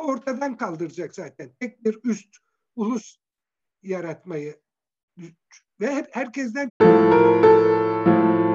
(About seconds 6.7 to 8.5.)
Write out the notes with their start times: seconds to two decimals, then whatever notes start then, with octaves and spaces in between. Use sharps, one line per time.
6.80 A2 F3 A4
7.11 A#4
7.43 A4
8.06 A2 F3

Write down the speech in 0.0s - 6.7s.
ortadan kaldıracak zaten. Tek bir üst ulus yaratmayı ve herkesten